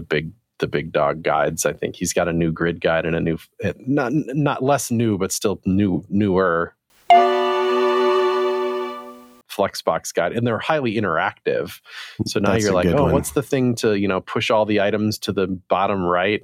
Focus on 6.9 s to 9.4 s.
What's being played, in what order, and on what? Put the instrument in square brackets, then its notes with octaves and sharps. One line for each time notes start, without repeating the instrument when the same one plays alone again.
[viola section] B3 D5 A5 [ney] F#4 [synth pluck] F5